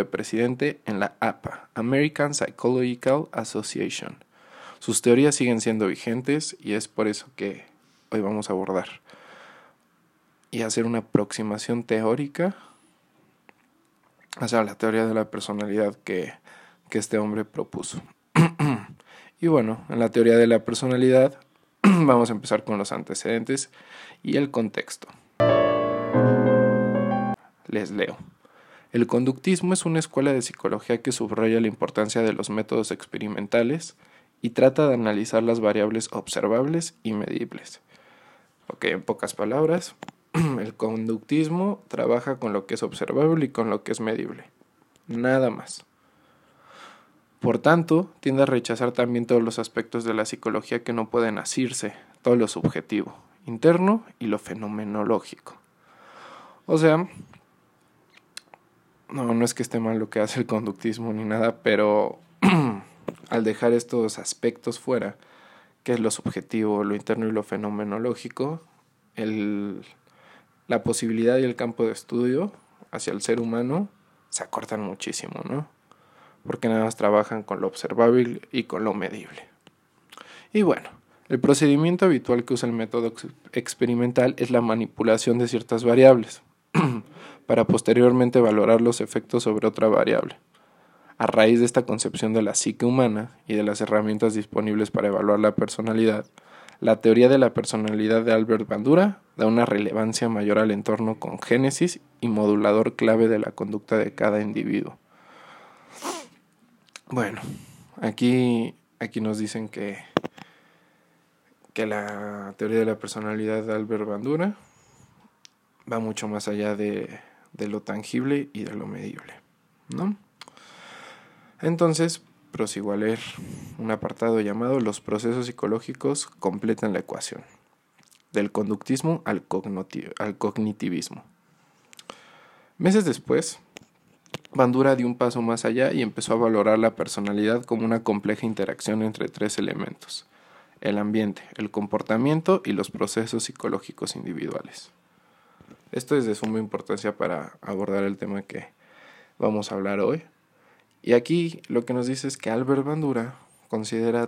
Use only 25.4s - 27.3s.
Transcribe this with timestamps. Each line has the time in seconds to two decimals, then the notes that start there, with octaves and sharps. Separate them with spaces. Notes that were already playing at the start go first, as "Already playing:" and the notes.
Already playing: A#2 F3 A#3 D4 D5 E5
25.49 C#5
26.13 B2 G#3 C4 D#4 C5
26.46 C5
26.95 C#5
27.11 G5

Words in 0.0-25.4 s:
presidente en la APA, American Psychological Association. Sus teorías siguen siendo vigentes y es por eso que hoy vamos a abordar y hacer una aproximación teórica hacia la teoría de la personalidad que, que este hombre propuso. y bueno, en la teoría de la personalidad vamos a empezar con los antecedentes y el contexto.